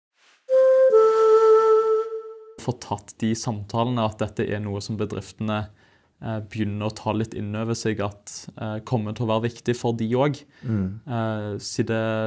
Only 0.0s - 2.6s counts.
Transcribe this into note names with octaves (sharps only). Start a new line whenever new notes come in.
C5
A4